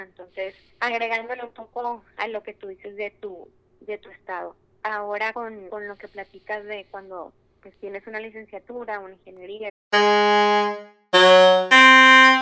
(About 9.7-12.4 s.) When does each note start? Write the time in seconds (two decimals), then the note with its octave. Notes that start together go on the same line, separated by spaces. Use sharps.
9.93 G#3
11.14 F#3
11.71 C4